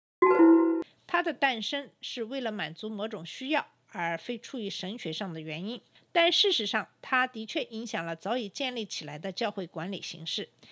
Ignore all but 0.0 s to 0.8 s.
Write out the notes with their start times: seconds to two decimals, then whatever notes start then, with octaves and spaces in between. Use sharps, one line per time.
0.22 F#4
0.26 A5
0.31 B4
0.35 C5
0.39 E4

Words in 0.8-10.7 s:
它的诞生是为了满足某种需要，而非出于神学上的原因。但事实上，它的确影响了早已建立起来的教会管理形式。